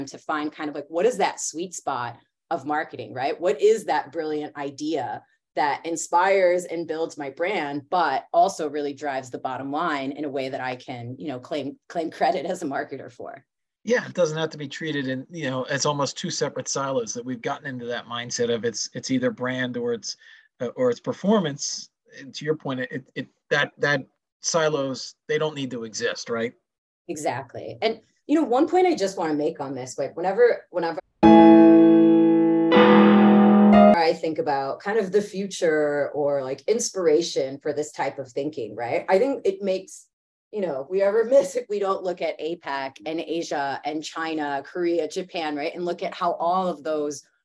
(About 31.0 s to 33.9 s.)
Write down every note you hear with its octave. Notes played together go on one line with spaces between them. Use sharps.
E3 A3 G#5
G#3 F#4 B4
D#5 F5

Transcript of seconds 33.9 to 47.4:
i think about kind of the future or like inspiration for this type of thinking right i think it makes you know we are remiss if we don't look at apac and asia and china korea japan right and look at how all of those